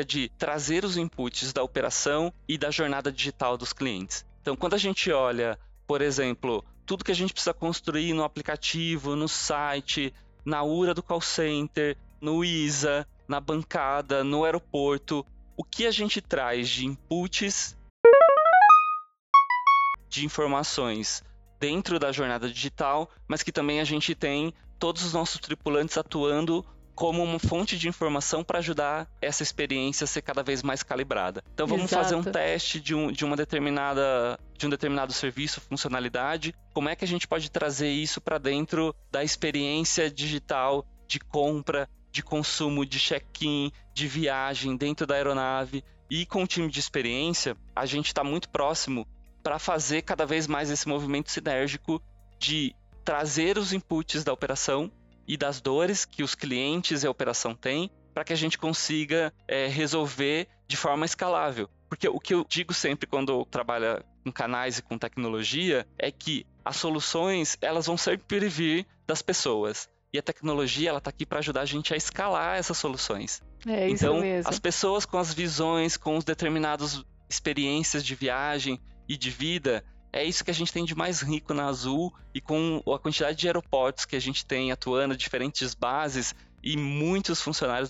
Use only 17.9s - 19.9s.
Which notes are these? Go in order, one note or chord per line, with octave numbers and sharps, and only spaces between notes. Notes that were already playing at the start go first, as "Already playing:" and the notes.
A#4
C#5
E5
C#5
D#5
E5
F#5
G#5
D#6
C#6
B5
C#6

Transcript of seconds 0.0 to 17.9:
de trazer os inputs da operação e da jornada digital dos clientes. Então, quando a gente olha, por exemplo, tudo que a gente precisa construir no aplicativo, no site, na URA do call center, no ISA, na bancada, no aeroporto, o que a gente traz de inputs